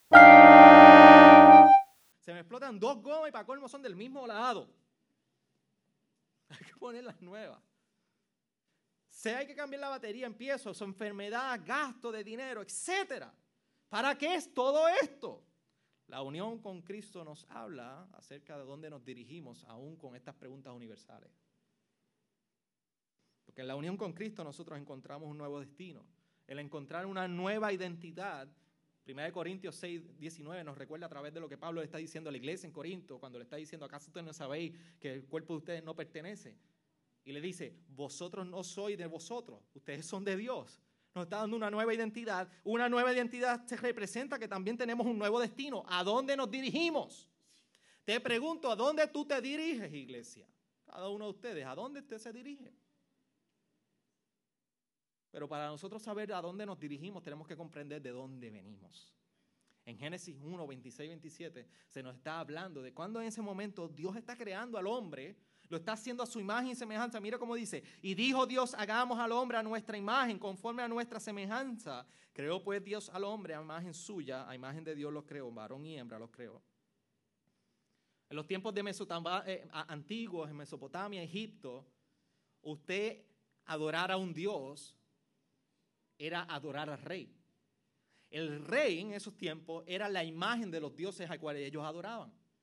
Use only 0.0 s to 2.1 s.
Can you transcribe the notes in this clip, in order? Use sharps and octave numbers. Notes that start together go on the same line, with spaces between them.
F#2 D4 D#4 F5 G5 F6 C7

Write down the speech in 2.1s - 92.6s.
Se me explotan dos gomas y para colmo son del mismo lado. Hay que poner las nuevas. Si hay que cambiar la batería, empiezo, su enfermedad, gasto de dinero, etc. ¿Para qué es todo esto? La unión con Cristo nos habla acerca de dónde nos dirigimos, aún con estas preguntas universales. Porque en la unión con Cristo nosotros encontramos un nuevo destino. El encontrar una nueva identidad 1 Corintios 6, 19 nos recuerda a través de lo que Pablo le está diciendo a la iglesia en Corinto, cuando le está diciendo, ¿acaso ustedes no sabéis que el cuerpo de ustedes no pertenece? Y le dice, vosotros no sois de vosotros, ustedes son de Dios. Nos está dando una nueva identidad. Una nueva identidad se representa que también tenemos un nuevo destino. ¿A dónde nos dirigimos? Te pregunto, ¿a dónde tú te diriges, iglesia? Cada uno de ustedes, ¿a dónde usted se dirige? Pero para nosotros saber a dónde nos dirigimos, tenemos que comprender de dónde venimos. En Génesis 1, 26, 27 se nos está hablando de cuando en ese momento Dios está creando al hombre, lo está haciendo a su imagen y semejanza. Mira cómo dice, y dijo Dios, hagamos al hombre a nuestra imagen, conforme a nuestra semejanza. Creó pues Dios al hombre a imagen suya, a imagen de Dios los creó, varón y hembra los creó. En los tiempos de Mesopotamia, eh, antiguos, en Mesopotamia, Egipto, usted adorar a un Dios era adorar al rey. El rey en esos tiempos era la imagen de los dioses a cuales ellos adoraban.